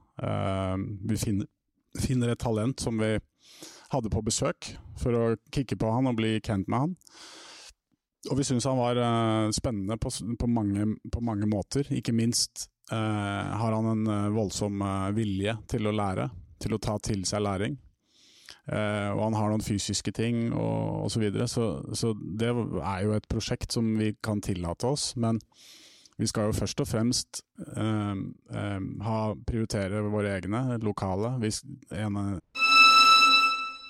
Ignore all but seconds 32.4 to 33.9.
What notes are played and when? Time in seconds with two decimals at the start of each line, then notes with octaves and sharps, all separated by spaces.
32.60 E6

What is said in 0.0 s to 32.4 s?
uh, Vi finner, finner, et talent som vi hadde på besøk for å kikke på han og bli kjent med han. Og vi syns han var uh, spennende på, på, mange, på, mange, måter. Ikke minst har han en voldsom vilje til å lære, til å ta til seg læring. Og han har noen fysiske ting og osv. Så, videre. så Så det er jo et prosjekt som vi kan tillate oss. Men vi skal jo først og fremst uh, ha, prioritere våre egne, lokale. Vi, en,